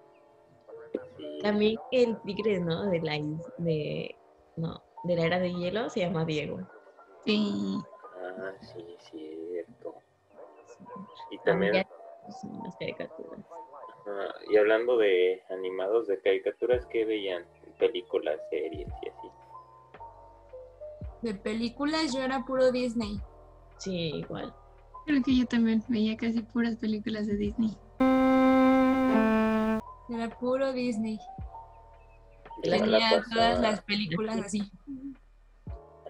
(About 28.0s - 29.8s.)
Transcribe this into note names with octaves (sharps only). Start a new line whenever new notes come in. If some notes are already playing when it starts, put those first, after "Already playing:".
Already playing: C4
A3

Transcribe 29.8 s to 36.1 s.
Era puro Disney. Tenía todas las películas así.